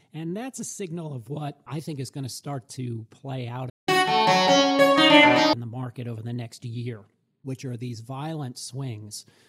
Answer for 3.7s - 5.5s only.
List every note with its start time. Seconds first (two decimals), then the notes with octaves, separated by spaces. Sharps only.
3.88 F#4
4.07 A3
4.27 F#3
4.48 C#4
4.79 C#5
4.97 D#4
5.10 D4
5.23 B2
5.36 D#4